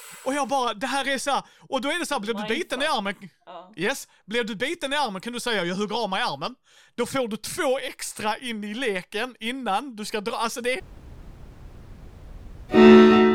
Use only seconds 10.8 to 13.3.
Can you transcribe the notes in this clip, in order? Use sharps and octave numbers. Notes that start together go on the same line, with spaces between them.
A3 D#4 F#4